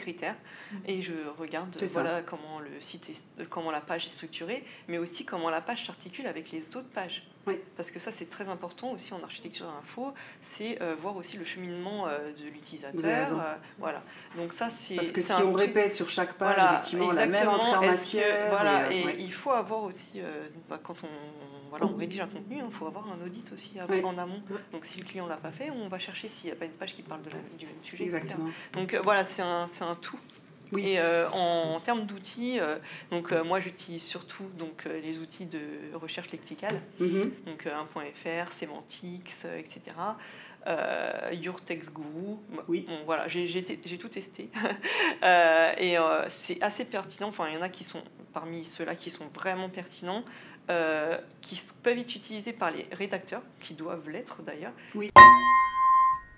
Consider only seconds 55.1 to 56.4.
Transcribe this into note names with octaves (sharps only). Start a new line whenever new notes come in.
C6 A#6